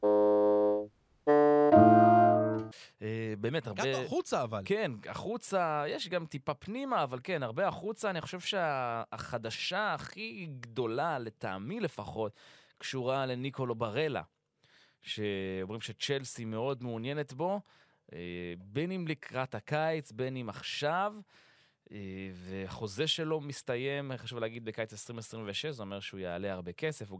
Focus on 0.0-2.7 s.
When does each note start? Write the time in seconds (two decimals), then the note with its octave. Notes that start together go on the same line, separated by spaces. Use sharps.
0.03 G#2
1.28 D3
1.72 A2 D#4 F4